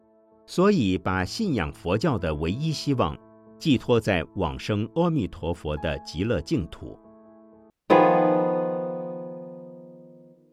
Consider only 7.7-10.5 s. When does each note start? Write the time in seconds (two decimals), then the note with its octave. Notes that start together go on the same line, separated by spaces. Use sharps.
7.90 D#3 F3 B3 G#4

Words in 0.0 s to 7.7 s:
所以，把信仰佛教的唯一希望寄托在往生阿弥陀佛的极乐净土。